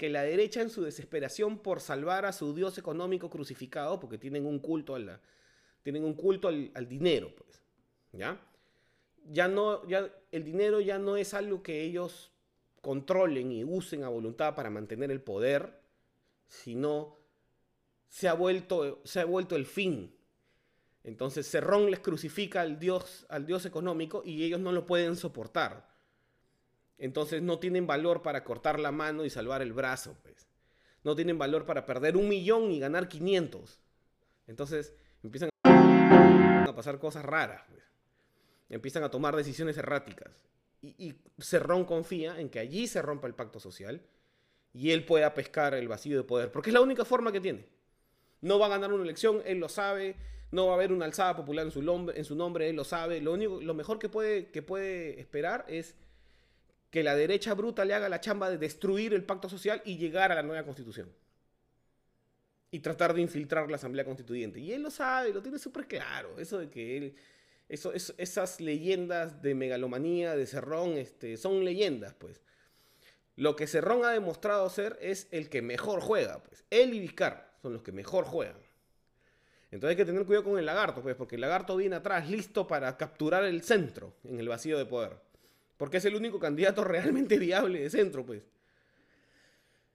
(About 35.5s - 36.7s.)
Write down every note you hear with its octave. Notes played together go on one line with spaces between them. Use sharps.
D#3 F#3 A3 C4 F4
D#3 F#3 A3 C4 F4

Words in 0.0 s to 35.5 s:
que la derecha en su desesperación por salvar a su dios económico crucificado, porque tienen un culto, a tienen un culto al, dinero, pues, ¿ya? Ya no, ya, el dinero ya no es algo que ellos controlen y usen a voluntad para mantener el poder, sino se ha vuelto, se ha vuelto el fin entonces Cerrón les crucifica al dios, al dios económico y ellos no lo pueden soportar. Entonces no tienen valor para cortar la mano y salvar el brazo, pues. No tienen valor para perder un millón y ganar 500. Entonces empiezan